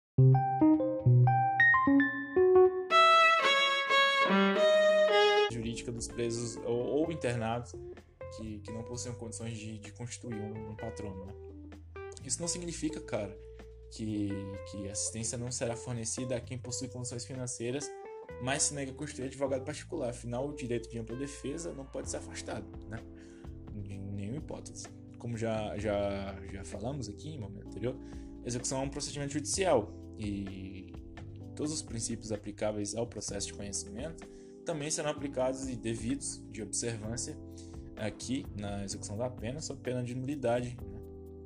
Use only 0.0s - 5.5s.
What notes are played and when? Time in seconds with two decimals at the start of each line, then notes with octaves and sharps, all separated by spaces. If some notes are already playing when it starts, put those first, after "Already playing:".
0.18 C3
0.35 G5
0.61 D#4
0.80 C5
1.06 B2
1.27 G5
1.60 A#6
1.74 C6
1.87 C#4
2.00 A6
2.36 F#4
2.55 F#4
2.91 E5
3.42 C#5
3.89 C#5
4.28 G3
4.58 D#5
5.11 G#4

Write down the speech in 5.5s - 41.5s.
jurídica dos presos ou, ou internados que, que não possuem condições de, de constituir um, um patrono. Né? Isso não significa, cara, que, que assistência não será fornecida a quem possui condições financeiras, mas se nega a constituir advogado particular. Afinal, o direito de ampla defesa não pode ser afastado, né? De nenhuma hipótese. Como já, já, já falamos aqui em momento anterior, execução é um procedimento judicial e todos os princípios aplicáveis ao processo de conhecimento também serão aplicados e devidos de observância aqui na execução da pena, sob pena de nulidade